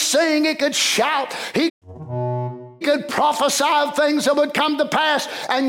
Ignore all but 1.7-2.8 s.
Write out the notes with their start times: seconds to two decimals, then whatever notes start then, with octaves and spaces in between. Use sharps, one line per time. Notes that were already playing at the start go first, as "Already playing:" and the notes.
1.84 F#2
1.91 B2
1.98 D#3
2.05 B2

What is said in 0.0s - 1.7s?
sing, he could shout, he